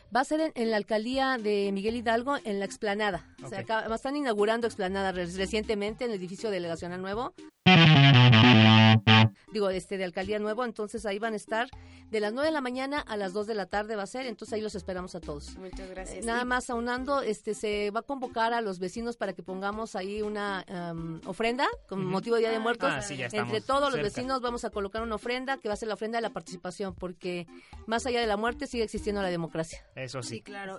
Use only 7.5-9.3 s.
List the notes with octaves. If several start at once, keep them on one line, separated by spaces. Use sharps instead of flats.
F#3
E3
D#3
C#3
B2
A2
B2
A2
A2